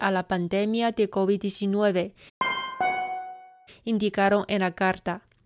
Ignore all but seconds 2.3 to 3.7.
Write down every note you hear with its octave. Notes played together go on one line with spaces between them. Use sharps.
C6
F#5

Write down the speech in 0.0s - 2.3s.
a la pandemia de COVID-19,